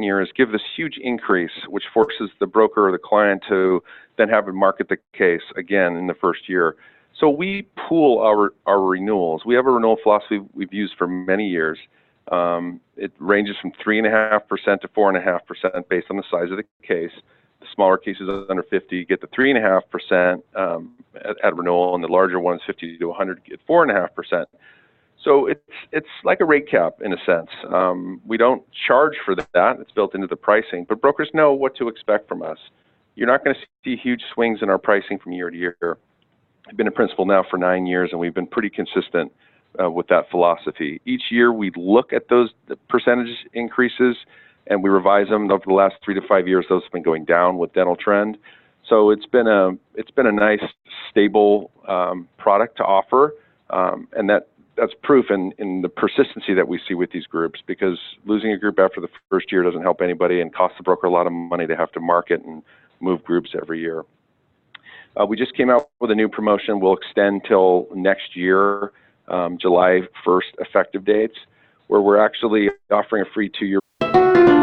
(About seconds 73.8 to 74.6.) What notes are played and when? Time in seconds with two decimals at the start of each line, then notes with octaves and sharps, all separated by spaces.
74.01 E5
74.14 F#4
74.35 F4
74.47 D4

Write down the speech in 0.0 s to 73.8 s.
year is give this huge increase, which forces the broker or the client to then have to market the case again in the first year. So we pool our, our renewals. We have a renewal philosophy we've used for many years. Um, it ranges from 3.5% to 4.5% based on the size of the case. The smaller cases under 50 get the 3.5% um, at, at renewal, and the larger ones, 50 to 100, get 4.5%. So it's it's like a rate cap in a sense. Um, we don't charge for that; it's built into the pricing. But brokers know what to expect from us. You're not going to see huge swings in our pricing from year to year. I've been a principal now for nine years, and we've been pretty consistent uh, with that philosophy. Each year, we look at those percentage increases, and we revise them. Over the last three to five years, those have been going down with dental trend. So it's been a it's been a nice stable um, product to offer, um, and that that's proof in, in the persistency that we see with these groups because losing a group after the first year doesn't help anybody and costs the broker a lot of money to have to market and move groups every year. Uh, we just came out with a new promotion. We'll extend till next year, um, July 1st effective dates, where we're actually offering a free two-year